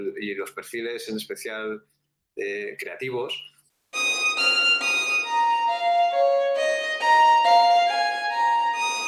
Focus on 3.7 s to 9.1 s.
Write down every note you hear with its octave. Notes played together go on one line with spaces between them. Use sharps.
D#6
F6
D#6
A#5
F5
C#5
D#5
A#5
F5
G#5
A#5
D#6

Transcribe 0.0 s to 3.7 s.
y los perfiles en especial eh, creativos